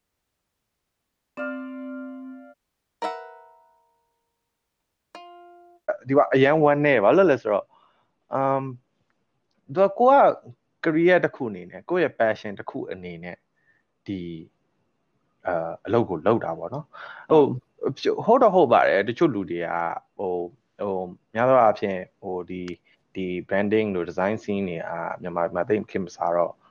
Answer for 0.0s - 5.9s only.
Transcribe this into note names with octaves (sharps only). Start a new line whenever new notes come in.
C4 D5 F5
A#4 B4 E5 F#5
F4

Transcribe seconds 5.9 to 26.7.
ဒီမှာအရန်ဝမ်းနေဘာလို့လဲဆိုတော့ um တော့ကိုက career တခုအနေနဲ့ကိုယ့်ရဲ့ passion တခုအနေနဲ့ ဒီအာအလုပ်ကိုလုပ်တာပေါ့နော်ဟိုဟုတ်တော့ဟုတ်ပါတယ်တချို့လူတွေကဟိုဟိုများသောအားဖြင့်ဟိုဒီ ဒီ branding တို့ design scene တွေအာမြန်မာမှာသိခင်မစားတော့